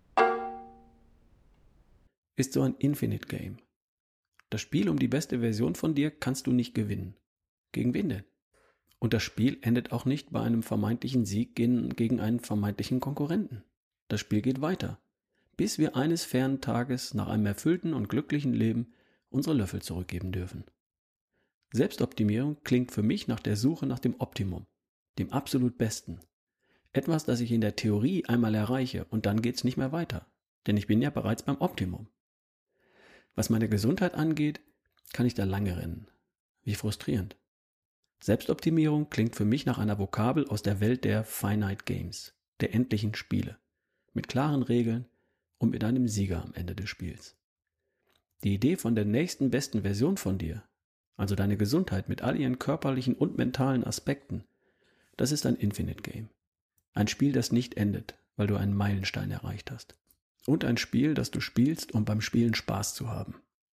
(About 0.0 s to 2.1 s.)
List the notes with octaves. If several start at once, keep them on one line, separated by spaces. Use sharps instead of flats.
A#3 F#4 G4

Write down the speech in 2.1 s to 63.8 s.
ist so ein Infinite Game. Das Spiel um die beste Version von dir kannst du nicht gewinnen. Gegen wen denn? Und das Spiel endet auch nicht bei einem vermeintlichen Sieg gegen einen vermeintlichen Konkurrenten. Das Spiel geht weiter, bis wir eines fernen Tages nach einem erfüllten und glücklichen Leben unsere Löffel zurückgeben dürfen. Selbstoptimierung klingt für mich nach der Suche nach dem Optimum, dem absolut Besten. Etwas, das ich in der Theorie einmal erreiche und dann geht's nicht mehr weiter, denn ich bin ja bereits beim Optimum. Was meine Gesundheit angeht, kann ich da lange rennen. Wie frustrierend. Selbstoptimierung klingt für mich nach einer Vokabel aus der Welt der Finite Games, der endlichen Spiele, mit klaren Regeln und mit einem Sieger am Ende des Spiels. Die Idee von der nächsten besten Version von dir also deine Gesundheit mit all ihren körperlichen und mentalen Aspekten, das ist ein Infinite Game. Ein Spiel, das nicht endet, weil du einen Meilenstein erreicht hast. Und ein Spiel, das du spielst, um beim Spielen Spaß zu haben.